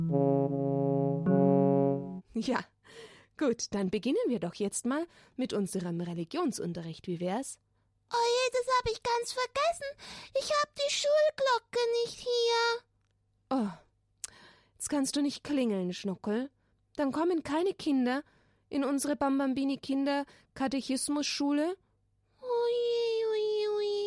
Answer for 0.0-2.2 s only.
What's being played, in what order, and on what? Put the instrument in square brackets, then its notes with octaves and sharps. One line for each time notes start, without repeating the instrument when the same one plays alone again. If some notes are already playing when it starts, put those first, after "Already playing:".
Already playing: [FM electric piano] E3
[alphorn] C#3
C#3
[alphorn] C#3 [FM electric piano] F#3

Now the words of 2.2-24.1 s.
Ja. Gut, dann beginnen wir doch jetzt mal mit unserem Religionsunterricht. Wie wär's? Oh je, das habe ich ganz vergessen. Ich hab die Schulglocke nicht hier. Oh, jetzt kannst du nicht klingeln, Schnuckel. Dann kommen keine Kinder in unsere Bambambini Kinder Katechismusschule.